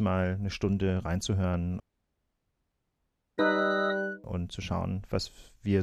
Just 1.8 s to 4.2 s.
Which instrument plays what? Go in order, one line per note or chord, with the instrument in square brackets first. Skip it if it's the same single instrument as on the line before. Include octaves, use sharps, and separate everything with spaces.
[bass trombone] G3 [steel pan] D#4 B4 [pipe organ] D#5 D#6 E6 [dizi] F#6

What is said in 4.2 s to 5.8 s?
und zu schauen, was wir